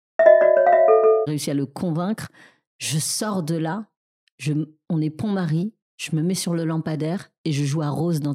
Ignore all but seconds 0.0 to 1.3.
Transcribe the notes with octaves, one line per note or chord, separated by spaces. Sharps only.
E5
F#4 D#5
F#4 D5
C#5
F5
F#4 E5
A4
A4